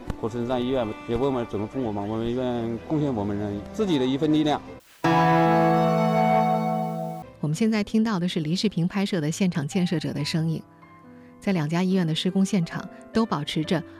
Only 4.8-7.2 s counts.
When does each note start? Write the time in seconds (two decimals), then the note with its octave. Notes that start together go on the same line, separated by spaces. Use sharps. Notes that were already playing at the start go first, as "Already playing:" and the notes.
5.04 E3 F#5 B5
5.44 A3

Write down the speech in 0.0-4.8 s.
火神山医院，也为我们整个中国嘛，我们医院贡献我们的自己的一份力量。